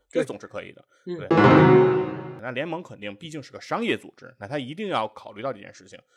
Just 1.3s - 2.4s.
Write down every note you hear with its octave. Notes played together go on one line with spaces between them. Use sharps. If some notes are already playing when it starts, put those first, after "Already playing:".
E3
G#2
C3
D#3
F#3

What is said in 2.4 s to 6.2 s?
那联盟肯定毕竟是个商业组织，那他一定要考虑到这件事情。